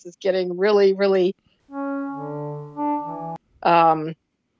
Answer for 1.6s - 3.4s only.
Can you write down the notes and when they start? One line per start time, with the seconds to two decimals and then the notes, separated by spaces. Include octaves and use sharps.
1.71 C#4
2.11 D3
2.76 D4
3.02 E3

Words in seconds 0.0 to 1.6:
is getting really really